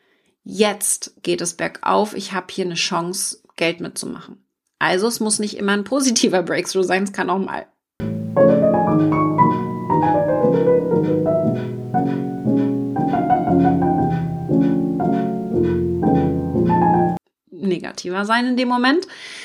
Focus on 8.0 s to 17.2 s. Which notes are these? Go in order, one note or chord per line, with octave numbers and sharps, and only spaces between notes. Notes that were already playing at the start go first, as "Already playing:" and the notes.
Already playing: A2 E3 G3
C#3 F3 A3 C4 C#5
D5
D#5
G#5
G#2 D#3 G#3 D6
C#6
B2 F#3 A#3 B5
G2 D#3 G3 B3 A#5
G#5
D5
C5
C#3 F3 G#3 B3 B4
A#4
B4
B4
G#2 D#3 F#3 B3 A#4
B4
E5
B2 G#3 B3
C#3 F#3 A#3 F#5
B2 G#3 C#4
D3 F#3 A#3 C#4 G5
F5
F#5
F#2 C#3 F3 F5
F#5
G5
E2 C3 E3 G5
D3 F3 A3 C#4
C#3 F#3 A3 C#4 F5
F2 C3 F3 A#3
F2 C#3 E3 G#3 B3 G5
A#2 F3 G#3 C4
A5
G#5
G5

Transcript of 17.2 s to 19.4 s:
negativer sein in dem Moment.